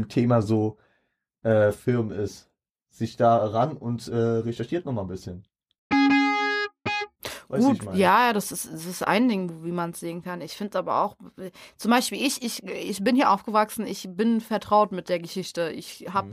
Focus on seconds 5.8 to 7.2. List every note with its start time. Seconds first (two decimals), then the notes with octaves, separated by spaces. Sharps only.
5.92 C#4 G#4
6.10 G#4
6.87 G#4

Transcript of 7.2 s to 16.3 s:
Weißt du, Gut, ja, das ist, das ist ein Ding, wie man es sehen kann. Ich finde aber auch, zum Beispiel ich, ich, ich bin hier aufgewachsen, ich bin vertraut mit der Geschichte. Ich habe Mhm.